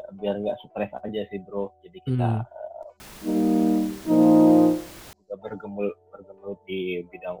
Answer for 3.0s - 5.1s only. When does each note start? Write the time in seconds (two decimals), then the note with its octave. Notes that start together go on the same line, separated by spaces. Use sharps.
3.23 G3 A#3 D#4
4.06 A#2 F3 A#3 D#4